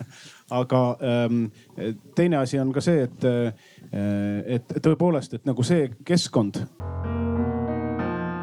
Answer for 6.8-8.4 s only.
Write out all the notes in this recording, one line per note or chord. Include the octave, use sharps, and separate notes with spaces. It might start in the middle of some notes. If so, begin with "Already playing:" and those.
Already playing: F1
A#3
B2
D#4
F3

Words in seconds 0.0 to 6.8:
aga ähm, teine asi on ka see, et, äh, et tõepoolest, et nagu see keskkond,